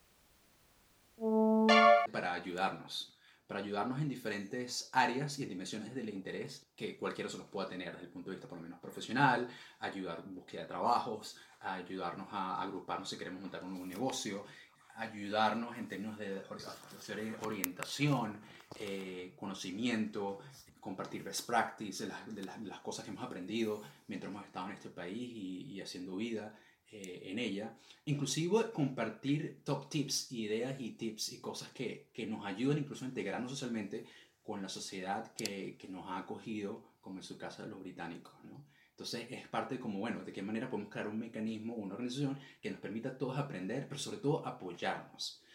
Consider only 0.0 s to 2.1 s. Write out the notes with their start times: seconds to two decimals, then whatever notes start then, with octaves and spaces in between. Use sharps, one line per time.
1.21 A3
1.69 D5 F5 C#6